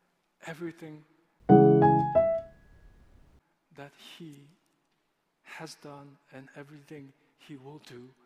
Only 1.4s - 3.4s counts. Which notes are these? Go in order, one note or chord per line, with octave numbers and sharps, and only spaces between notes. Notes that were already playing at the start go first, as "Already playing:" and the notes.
C#3 E3 G#3 F#5
G#5
E5